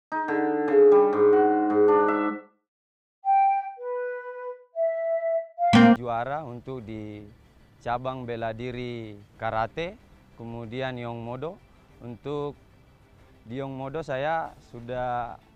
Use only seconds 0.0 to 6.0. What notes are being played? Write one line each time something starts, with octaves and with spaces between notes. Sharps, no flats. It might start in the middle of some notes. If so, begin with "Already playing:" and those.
D#4
D3
C#3
G3
G#2
F#4
G#2
D4
E5
G5
B4
E5
F5
A#3 C4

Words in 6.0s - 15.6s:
juara untuk di cabang bela diri karate, kemudian Yong Modo. Untuk di Yong Modo saya sudah